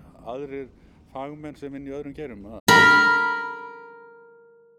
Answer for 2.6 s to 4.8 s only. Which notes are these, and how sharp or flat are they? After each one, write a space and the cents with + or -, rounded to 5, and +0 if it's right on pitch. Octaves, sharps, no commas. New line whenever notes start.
A#4 +0 B5 -15